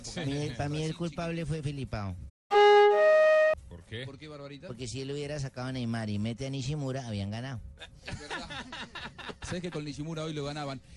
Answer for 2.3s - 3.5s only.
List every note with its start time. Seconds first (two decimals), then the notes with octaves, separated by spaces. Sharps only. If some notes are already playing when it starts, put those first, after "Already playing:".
2.53 G#4
2.94 D#5